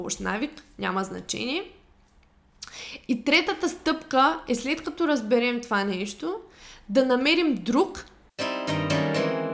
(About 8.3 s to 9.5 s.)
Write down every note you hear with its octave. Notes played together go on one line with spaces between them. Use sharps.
G3 C4 D#4 E4
G2 D#3 D#5 G5 A#5
D#3 F#3 G3 A3 A#3 C#4
E3 G#3 C4